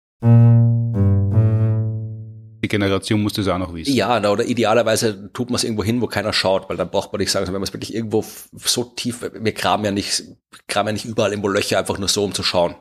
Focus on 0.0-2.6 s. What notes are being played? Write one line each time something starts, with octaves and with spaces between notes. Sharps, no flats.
A#2
G2
A2